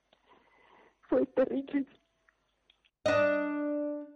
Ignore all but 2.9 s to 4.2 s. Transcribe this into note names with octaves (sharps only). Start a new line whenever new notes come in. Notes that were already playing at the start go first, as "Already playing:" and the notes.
D4 D#5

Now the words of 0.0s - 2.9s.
fue terrible.